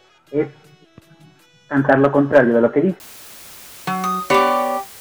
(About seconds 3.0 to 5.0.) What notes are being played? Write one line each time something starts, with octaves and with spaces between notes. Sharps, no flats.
F#3
D#6
B3 G4 C#5 D5 D6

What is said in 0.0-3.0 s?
es cantar lo contrario de lo que dice.